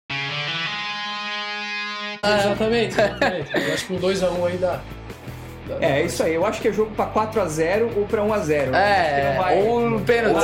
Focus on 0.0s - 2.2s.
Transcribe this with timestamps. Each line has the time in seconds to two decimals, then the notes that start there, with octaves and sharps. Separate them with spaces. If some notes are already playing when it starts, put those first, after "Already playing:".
0.11 C#3
0.29 D3
0.48 E3
0.67 G#3